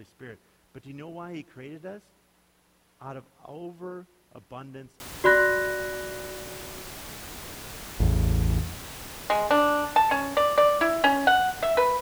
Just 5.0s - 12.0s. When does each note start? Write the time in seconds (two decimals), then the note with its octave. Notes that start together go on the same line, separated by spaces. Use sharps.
5.24 F#4 D5 B5 F#6 A#6
8.00 A1 E2
9.30 G#3
9.51 D4
9.96 A5
10.11 C#4
10.37 D5
10.58 D5
10.81 E4
11.04 C#4
11.27 F#5
11.63 E5
11.77 B4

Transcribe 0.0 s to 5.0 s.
Spirit. But do you know why he created us? Out of overabundance